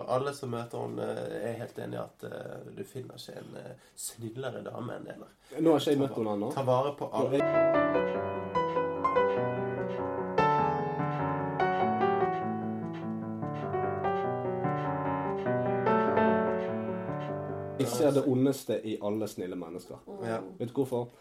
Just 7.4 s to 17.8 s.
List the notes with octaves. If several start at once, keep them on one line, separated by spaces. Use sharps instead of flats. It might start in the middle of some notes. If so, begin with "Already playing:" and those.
Already playing: D3 F#3 E4 E5
F#2 E4 E5
F#2 D4 D5
F#3 B4 B5
G2
F#3
E3 B4 B5
F#2 B4 B5
F#2
C6
G3 B4 B5
B2
G3
F#3
F#2
F#3
D3 A4 A5
E2
E2
D3
F#2
F#2
F#3 F#4 F#5
A2 F#4 F#5
F#3 G4
E3 F#4
A2
A2
E3
A2
A2
D3
G2
F#4
G2
F#3 G4
B2
F#3
D3
F#2
F#2
G3
B2
G3
F#3 A3 A4
G2
A3 A4
F#3
F#3
A2
F#3
D3
G2
G2